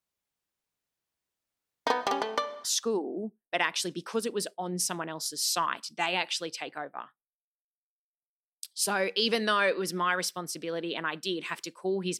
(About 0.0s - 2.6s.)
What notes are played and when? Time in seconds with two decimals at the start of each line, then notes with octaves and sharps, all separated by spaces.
1.87 B3 D#4
2.07 G3 C#4
2.22 A3
2.38 D5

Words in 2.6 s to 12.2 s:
school, but actually because it was on someone else's site, they actually take over. So even though it was my responsibility and I did have to call his